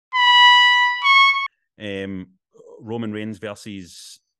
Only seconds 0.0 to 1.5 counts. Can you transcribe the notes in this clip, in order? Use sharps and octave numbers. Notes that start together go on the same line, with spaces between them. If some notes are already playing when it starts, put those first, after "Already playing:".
B5
C#6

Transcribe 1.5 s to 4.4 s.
um, Roman Reigns versus